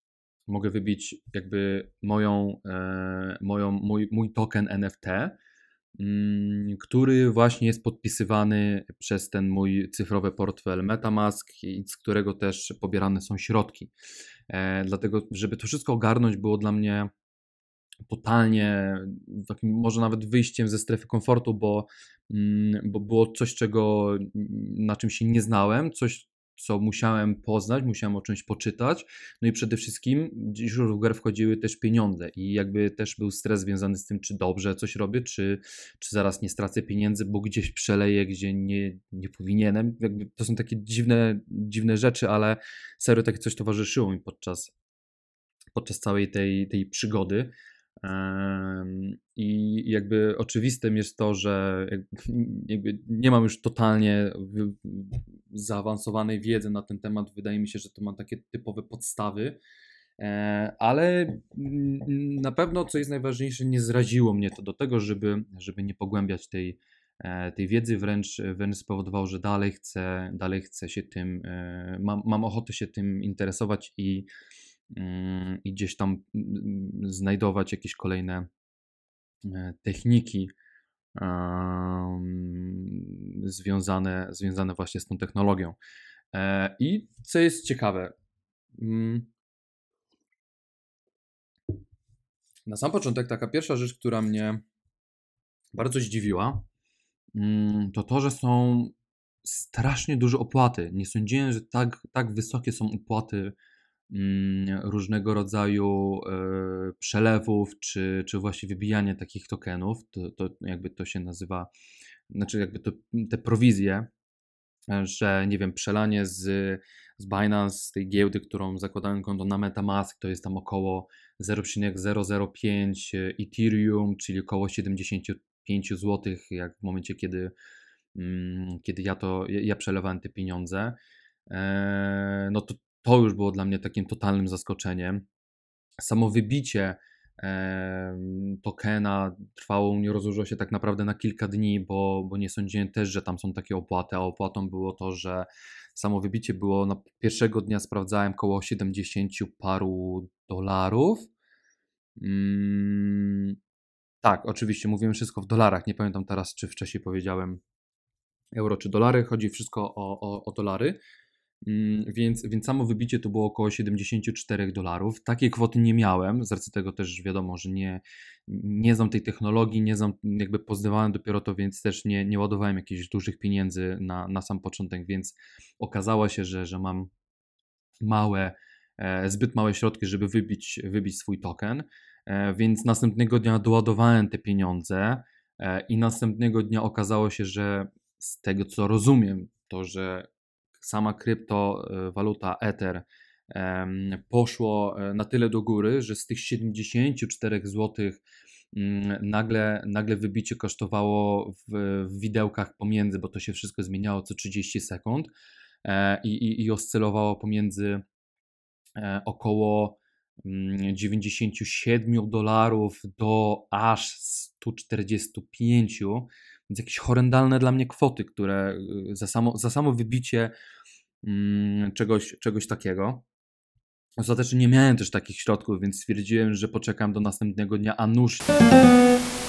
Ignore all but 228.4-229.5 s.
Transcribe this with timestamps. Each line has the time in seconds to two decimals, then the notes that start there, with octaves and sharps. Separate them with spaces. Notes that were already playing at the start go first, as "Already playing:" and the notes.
228.48 D4
228.60 A#3
228.71 C4
228.83 B3